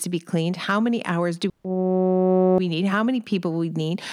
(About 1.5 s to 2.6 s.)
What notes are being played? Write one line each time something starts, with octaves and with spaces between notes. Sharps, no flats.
F#3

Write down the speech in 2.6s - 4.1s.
we need? How many people we need?